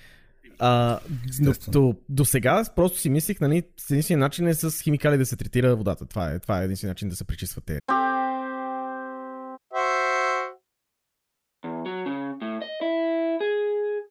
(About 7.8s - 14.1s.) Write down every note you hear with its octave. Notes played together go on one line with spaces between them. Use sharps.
C4 G4
F#4 C5 E5
E2
F#3
C#3
A2
D#5
E4
G#4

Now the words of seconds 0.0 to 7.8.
А, Естествено. до, сега просто си мислих, нали, единствения начин е с химикали да се третира водата. Това е, това е единствения начин да се пречистват те